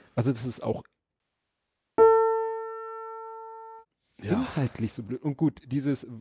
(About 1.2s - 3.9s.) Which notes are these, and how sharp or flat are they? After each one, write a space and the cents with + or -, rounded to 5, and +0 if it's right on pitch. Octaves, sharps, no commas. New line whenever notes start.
A4 +30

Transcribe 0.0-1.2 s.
Also das ist auch